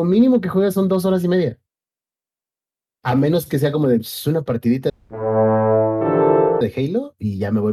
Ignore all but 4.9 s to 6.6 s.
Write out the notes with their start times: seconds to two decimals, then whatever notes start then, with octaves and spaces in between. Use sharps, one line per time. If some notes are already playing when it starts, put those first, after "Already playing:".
5.12 A2
6.01 D3 E3 F3 G4 A4 A#4